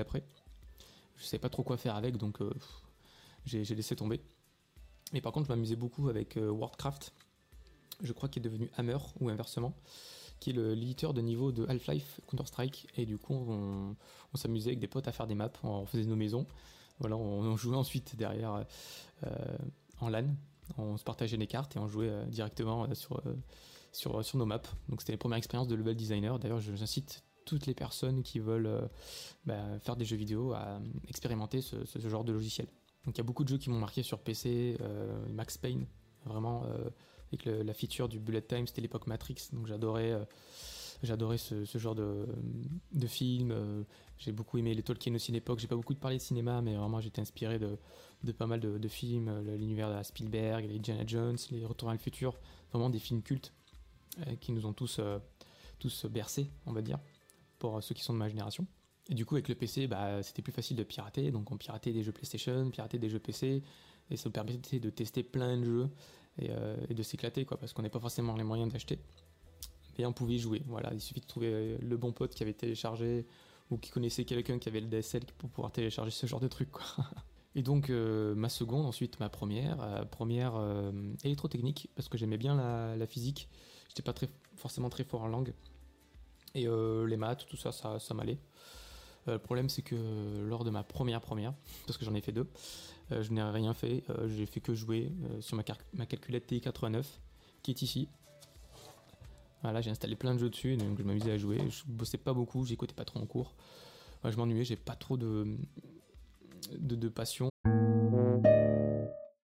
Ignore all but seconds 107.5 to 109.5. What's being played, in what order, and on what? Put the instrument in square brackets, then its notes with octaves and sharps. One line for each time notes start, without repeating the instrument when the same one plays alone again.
[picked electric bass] A2 [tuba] A#3
[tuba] B2
[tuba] D2 [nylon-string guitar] D5 D#5